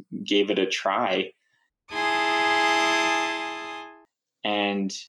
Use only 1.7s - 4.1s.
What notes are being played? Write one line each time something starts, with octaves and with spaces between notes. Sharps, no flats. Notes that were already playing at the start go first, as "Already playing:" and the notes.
E4 G#4 G#5 A5 C6 D#6